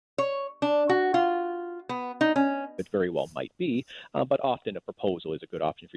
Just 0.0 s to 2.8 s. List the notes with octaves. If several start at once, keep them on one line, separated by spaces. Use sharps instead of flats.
C#5
D4
F#4
F4
B3
D#4
C#4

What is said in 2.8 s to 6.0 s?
It very well might be, uh, but often a proposal is a good option for